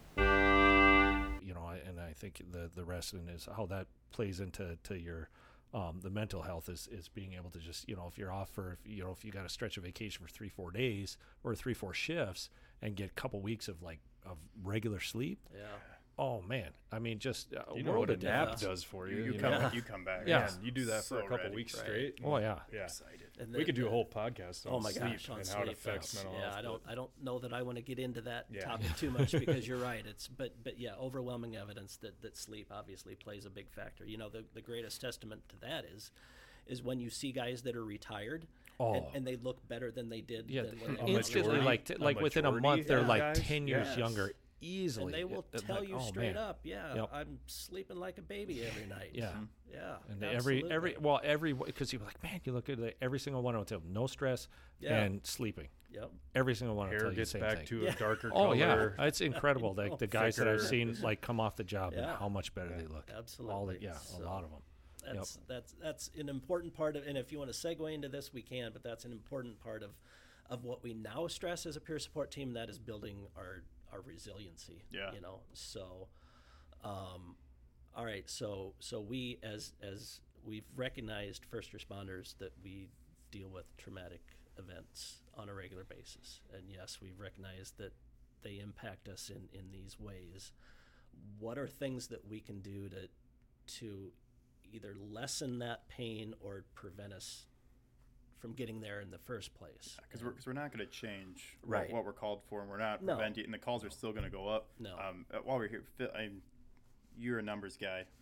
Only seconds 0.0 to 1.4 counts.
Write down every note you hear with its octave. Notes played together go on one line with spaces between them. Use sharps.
A1 G2 D4 G4